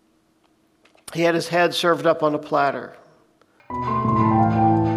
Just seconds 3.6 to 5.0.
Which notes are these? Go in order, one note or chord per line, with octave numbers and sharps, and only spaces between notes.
B2 B5
A3 C6
A2 C6
B5
A2 A5
G5
E3 F5
E3 G5
A5